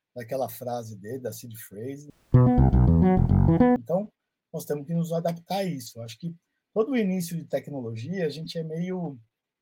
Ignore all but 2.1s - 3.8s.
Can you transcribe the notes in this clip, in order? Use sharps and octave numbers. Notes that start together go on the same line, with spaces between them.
B2
B3
C2
B1
E2
F#3
E1
F#1
E3
B3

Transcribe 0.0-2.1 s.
daquela frase dele, da seed phrase.